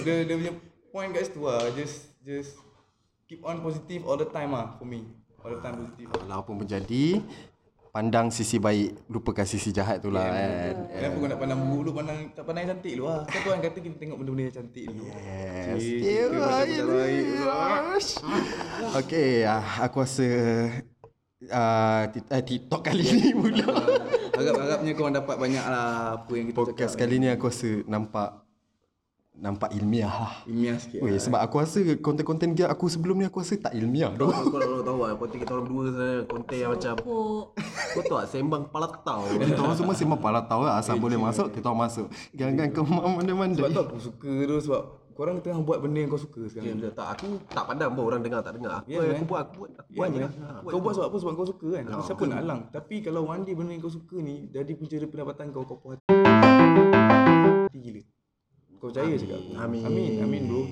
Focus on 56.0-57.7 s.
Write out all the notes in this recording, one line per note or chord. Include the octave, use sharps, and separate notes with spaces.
G3
A2
C4
E3
G3
A2
C4
E3
G3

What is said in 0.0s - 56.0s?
Dia, dia punya point kat situ lah. Just just keep on positive all the time lah for me. All the time positive lah. Walaupun menjadi pandang sisi baik, lupakan sisi jahat tu lah kan. Kenapa kau nak pandang buruk dulu, pandang tak pandang yang cantik dulu lah. Kan Tuhan kata kita tengok benda-benda yang cantik dulu. Yes. Cik, Yeah, kita macam baik. yes. Okay, ah, aku rasa uh, TikTok kali ni pula. Harap-harapnya kau dapat banyak lah apa yang kita Podcast cakap. kali ni aku rasa nampak nampak ilmiah lah. Ilmiah sikit Weh, sebab aku rasa konten-konten dia aku sebelum ni aku rasa tak ilmiah doh. Kau nak tahu lah Konten kita orang berdua sebenarnya Konten yang macam Kau tahu tak Sembang kepala tahu Kita orang semua sembang pala tahu lah Asal boleh masuk Kita orang masuk Jangan kau mana-mana Sebab tu aku suka tu sebab korang tengah buat benda yang kau suka Ya, sekarang. betul. tak, aku tak pandang pun orang dengar tak dengar. Aku, Ya, aku buat, aku buat, aku Ya, buat je lah. Ha, Kau buat sebab apa? Sebab kau suka kan? Siapa nak halang? Tapi kalau one day benda yang kau suka ni jadi punca pendapatan kau, kau puas